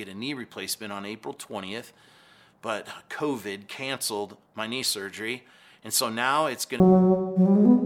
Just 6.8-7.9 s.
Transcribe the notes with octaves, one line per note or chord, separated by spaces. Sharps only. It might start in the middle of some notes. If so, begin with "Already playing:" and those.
Already playing: F#3
F#3
G3
G#3
B3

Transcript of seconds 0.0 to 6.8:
get a knee replacement on April 20th, but COVID canceled my knee surgery. And so now it's going